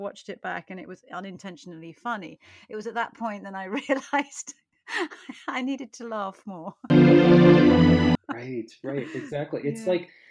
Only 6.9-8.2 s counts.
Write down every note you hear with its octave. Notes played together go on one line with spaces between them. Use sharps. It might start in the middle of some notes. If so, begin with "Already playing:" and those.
Already playing: D3 F3 B3 D4 F4 C5
D5
F2 E3 B3 D4 B5